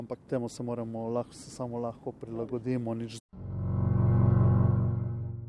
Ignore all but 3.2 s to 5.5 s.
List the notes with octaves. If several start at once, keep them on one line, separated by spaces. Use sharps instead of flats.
F#1 A#2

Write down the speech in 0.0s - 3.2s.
ampak temu se moramo lahko, se samo lahko prilagodimo, nič